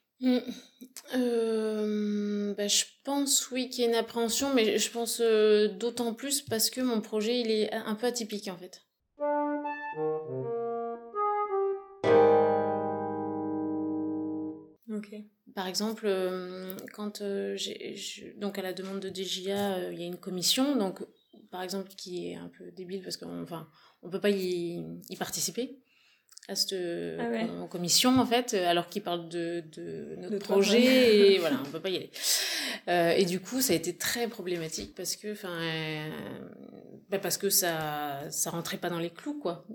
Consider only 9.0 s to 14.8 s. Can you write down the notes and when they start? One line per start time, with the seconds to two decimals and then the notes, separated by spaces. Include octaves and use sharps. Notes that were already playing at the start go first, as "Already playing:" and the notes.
9.20 D4
9.65 A5
9.95 D#3
10.26 C3
10.41 A#3
11.14 G#4
11.50 G4
12.04 G#2 D#3 G3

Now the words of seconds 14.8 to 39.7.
Ok. Par exemple, euh, quand euh, j'ai donc à la demande de DGA, euh, il y a une commission, donc par exemple qui est un peu débile parce qu'on enfin on peut pas y, y participer à cette Ah ouais. com- commission en fait, alors qu'il parle de, de notre De projet et voilà on peut pas y aller. Euh, et du coup ça a été très problématique parce que enfin euh, bah parce que ça ça rentrait pas dans les clous quoi.